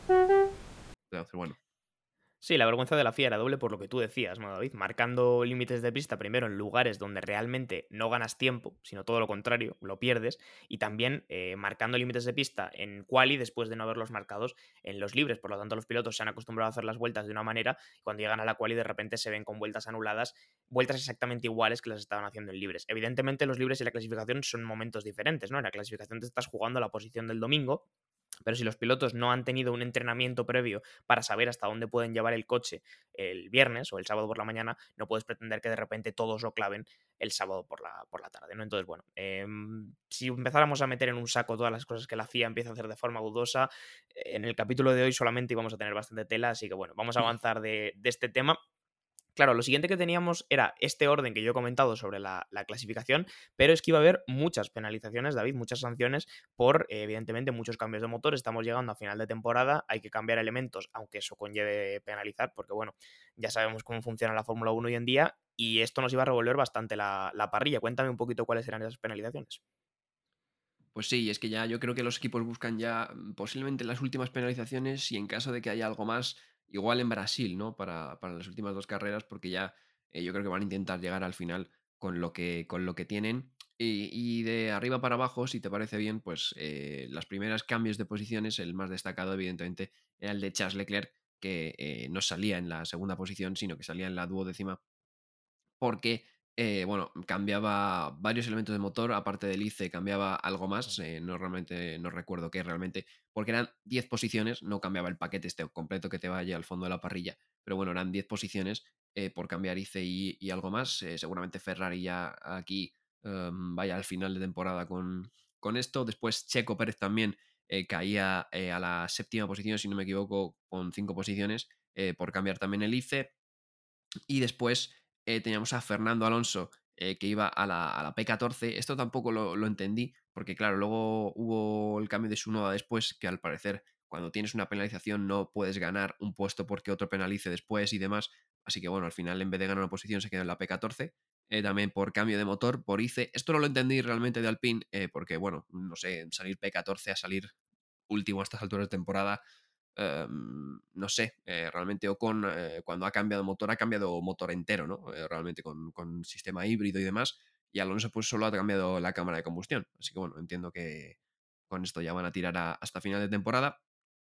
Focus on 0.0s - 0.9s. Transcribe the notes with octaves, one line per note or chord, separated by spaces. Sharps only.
F#4
G4